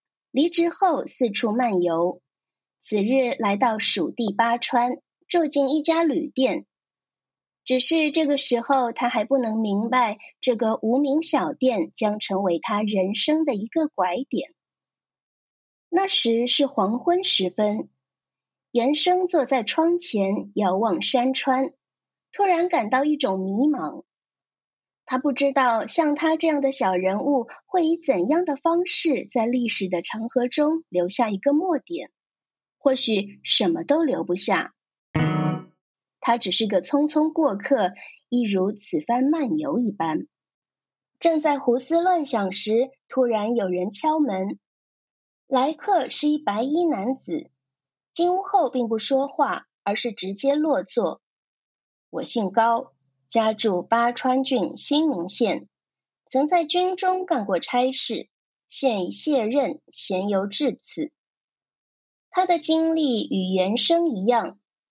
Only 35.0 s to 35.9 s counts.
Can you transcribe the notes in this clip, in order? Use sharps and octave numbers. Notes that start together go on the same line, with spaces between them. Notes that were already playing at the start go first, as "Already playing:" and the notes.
D3 D#3 F#3 B3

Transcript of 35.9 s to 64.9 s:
他只是个匆匆过客，一如此番漫游一般。正在胡思乱想时，突然有人敲门。来客是一白衣男子，进屋后并不说话，而是直接落座。我姓高，家住巴川郡新民县，曾在军中干过差事，现已卸任，闲游至此。他的经历与原生一样。